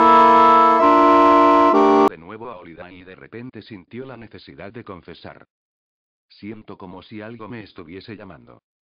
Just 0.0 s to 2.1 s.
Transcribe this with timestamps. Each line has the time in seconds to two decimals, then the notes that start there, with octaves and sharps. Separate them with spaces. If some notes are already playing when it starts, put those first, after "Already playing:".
Already playing: A#3 E4 A4
0.79 D4 F4 A#4 E5
1.73 A3 D4 G4 A#4